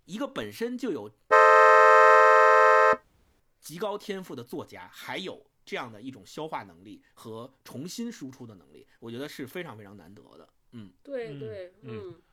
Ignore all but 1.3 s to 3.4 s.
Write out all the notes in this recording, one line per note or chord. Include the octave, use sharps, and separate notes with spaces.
A4 C5 D#5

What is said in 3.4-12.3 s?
极高天赋的作家，还有这样的一种消化能力和重新输出的能力，我觉得是非常非常难得的。嗯，对对，嗯，